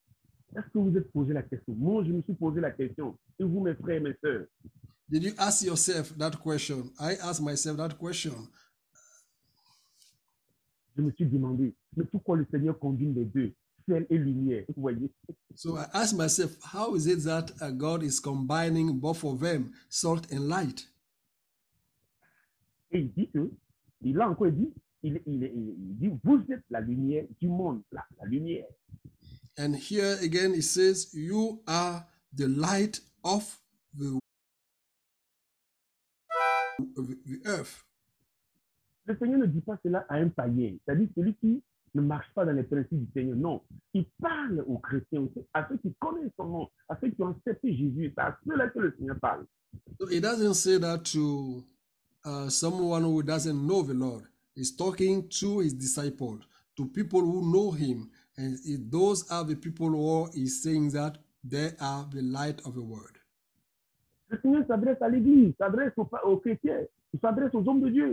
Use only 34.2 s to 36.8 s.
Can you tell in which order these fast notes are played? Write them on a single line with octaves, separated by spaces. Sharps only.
E5 B4 G5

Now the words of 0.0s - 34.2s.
Est-ce que vous êtes posé la question Moi, je me suis posé la question. Et vous, mes frères mes sœurs, Did you ask yourself that question? I asked myself that question. Je me suis demandé, mais pourquoi le Seigneur combine les deux, sel et lumière? Vous voyez? So I asked myself, how is it that God is combining both of them, salt and light? Et il dit que, il a encore dit, il, il, il- il dit, vous êtes la lumière du monde, la, la lumière. And here again, it says, You are the light of the,